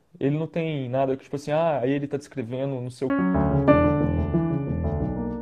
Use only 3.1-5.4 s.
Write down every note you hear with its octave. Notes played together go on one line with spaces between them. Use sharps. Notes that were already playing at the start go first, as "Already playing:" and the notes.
Already playing: C#4 C#5
F#3
D2
C#3
E1 D4 D5
D3
E1
D2
E3
C#3
E1
D2
B1
A#3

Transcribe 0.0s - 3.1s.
Ele não tem nada que, tipo assim, ah, aí ele está descrevendo não sei o